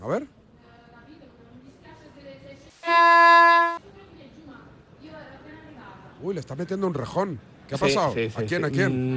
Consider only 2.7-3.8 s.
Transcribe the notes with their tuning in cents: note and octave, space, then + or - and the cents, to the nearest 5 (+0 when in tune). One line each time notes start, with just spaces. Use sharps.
E4 +45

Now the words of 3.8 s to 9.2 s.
Uy, le está metiendo un rejón. ¿Qué ha pasado? ¿A quién? ¿A quién?